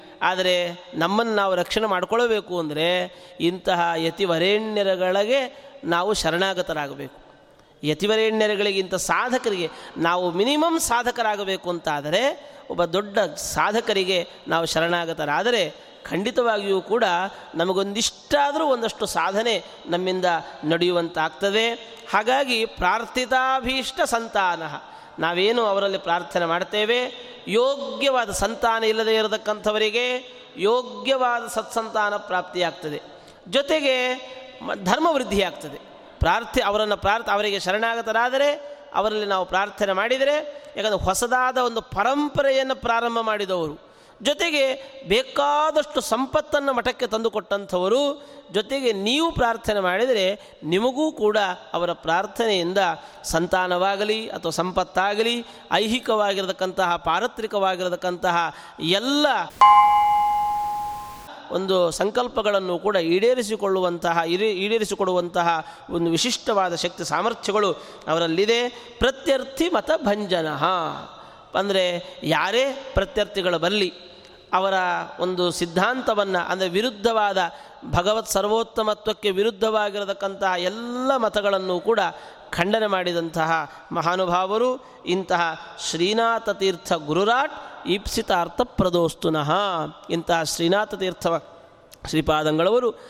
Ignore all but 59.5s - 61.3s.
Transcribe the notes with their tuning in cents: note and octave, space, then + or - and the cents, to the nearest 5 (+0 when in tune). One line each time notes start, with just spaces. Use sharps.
G#5 +0 C6 +0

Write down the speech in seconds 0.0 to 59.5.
ಆದರೆ ನಮ್ಮನ್ನು ನಾವು ರಕ್ಷಣೆ ಮಾಡಿಕೊಳ್ಳಬೇಕು ಅಂದರೆ ಇಂತಹ ಯತಿವರೇಣ್ಯರಗಳಿಗೆ ನಾವು ಶರಣಾಗತರಾಗಬೇಕು. ಯತಿವರೇಣ್ಯರುಗಳಿಗಿಂತ ಸಾಧಕರಿಗೆ ನಾವು ಮಿನಿಮಮ್ ಸಾಧಕರಾಗಬೇಕು ಅಂತಾದರೆ ಒಬ್ಬ ದೊಡ್ಡ ಸಾಧಕರಿಗೆ ನಾವು ಶರಣಾಗತರಾದರೆ ಖಂಡಿತವಾಗಿಯೂ ಕೂಡ ನಮಗೊಂದಿಷ್ಟಾದರೂ ಒಂದಷ್ಟು ಸಾಧನೆ ನಮ್ಮಿಂದ ನಡೆಯುವಂತಾಗ್ತದೆ. ಹಾಗಾಗಿ ಪ್ರಾರ್ಥಿತಾಭೀಷ್ಟ ಸಂತಾನ. ನಾವೇನು ಅವರಲ್ಲಿ ಪ್ರಾರ್ಥನೆ ಮಾಡ್ತೇವೆ? ಯೋಗ್ಯವಾದ ಸಂತಾನ ಇಲ್ಲದೇ ಇರತಕ್ಕಂಥವರಿಗೆ ಯೋಗ್ಯವಾದ ಸತ್ಸಂತಾನ ಪ್ರಾಪ್ತಿಯಾಗ್ತದೆ. ಜೊತೆಗೆ ಧರ್ಮ ವೃದ್ಧಿಯಾಗ್ತದೆ. ಪ್ರಾರ್ಥಿ, ಅವರನ್ನು ಪ್ರಾರ್ಥ, ಅವರಿಗೆ ಶರಣಾಗತರಾದರೆ ಅವರಲ್ಲಿ ನಾವು ಪ್ರಾರ್ಥನೆ ಮಾಡಿದರೆ, ಯಾಕಂದರೆ ಹೊಸದಾದ ಒಂದು ಪರಂಪರೆಯನ್ನು ಪ್ರಾರಂಭ ಮಾಡಿದವರು. ಜೊತೆಗೆ ಬೇಕಾದಷ್ಟು ಸಂಪತ್ತನ್ನು ಮಠಕ್ಕೆ ತಂದುಕೊಟ್ಟಂಥವರು ಜೊತೆಗೆ ನೀವು ಪ್ರಾರ್ಥನೆ ಮಾಡಿದರೆ ನಿಮಗೂ ಕೂಡ ಅವರ ಪ್ರಾರ್ಥನೆಯಿಂದ ಸಂತಾನವಾಗಲಿ ಅಥವಾ ಸಂಪತ್ತಾಗಲಿ, ಐಹಿಕವಾಗಿರತಕ್ಕಂತಹ, ಪಾರತ್ರಿಕವಾಗಿರತಕ್ಕಂತಹ ಎಲ್ಲ